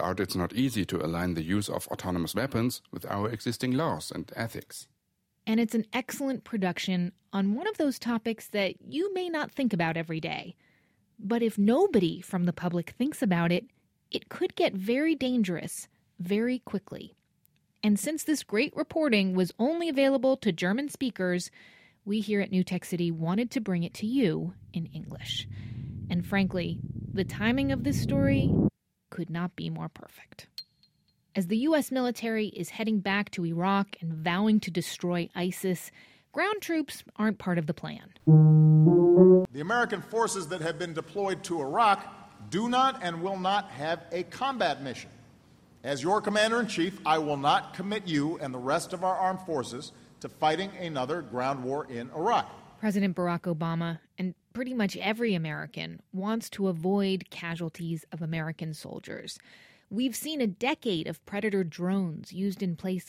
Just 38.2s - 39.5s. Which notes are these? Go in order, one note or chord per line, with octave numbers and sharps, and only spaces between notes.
D#3
F3
F3
F#3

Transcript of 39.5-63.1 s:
The American forces that have been deployed to Iraq do not and will not have a combat mission. As your commander in chief, I will not commit you and the rest of our armed forces to fighting another ground war in Iraq. President Barack Obama and pretty much every American wants to avoid casualties of American soldiers. We've seen a decade of Predator drones used in place